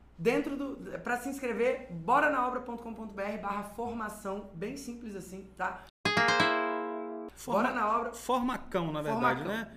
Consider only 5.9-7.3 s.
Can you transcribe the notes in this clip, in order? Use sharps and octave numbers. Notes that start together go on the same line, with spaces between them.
G#4
A#3
C5
E4